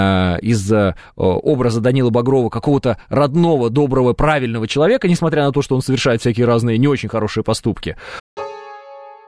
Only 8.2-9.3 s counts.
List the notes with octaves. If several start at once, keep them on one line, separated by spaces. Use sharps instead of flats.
G#4 A4 C#5 G#5 D#6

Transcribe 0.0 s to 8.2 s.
из э, образа Данила Багрова какого-то родного, доброго, правильного человека, несмотря на то, что он совершает всякие разные не очень хорошие поступки,